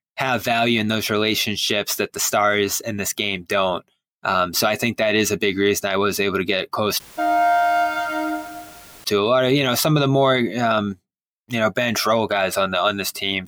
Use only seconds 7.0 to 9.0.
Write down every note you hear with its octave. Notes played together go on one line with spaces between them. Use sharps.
D#4 F5